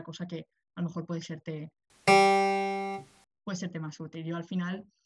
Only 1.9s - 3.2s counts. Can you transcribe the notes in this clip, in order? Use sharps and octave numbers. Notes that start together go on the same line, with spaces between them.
G3